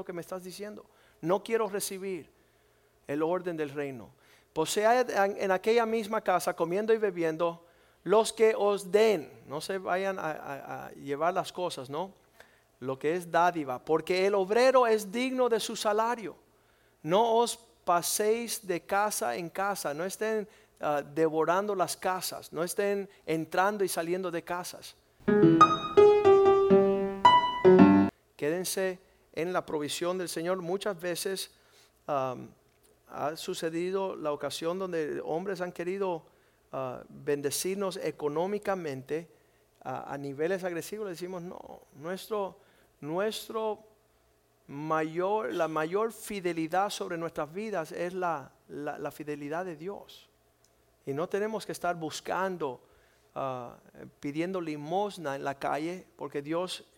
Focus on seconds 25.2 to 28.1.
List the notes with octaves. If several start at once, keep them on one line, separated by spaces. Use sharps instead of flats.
G#3
E3
D#6
G#4
G4
G4
G3
B5
F#3
G2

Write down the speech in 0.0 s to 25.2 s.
que me estás diciendo. No quiero recibir el orden del reino posea en, aquella misma casa, comiendo y bebiendo, los que os den, no se vayan a, llevar las cosas, ¿no? Lo que es dádiva, porque el obrero es digno de su salario. No os paséis de casa en casa, no estén ah, devorando las casas, no estén entrando y saliendo de casas.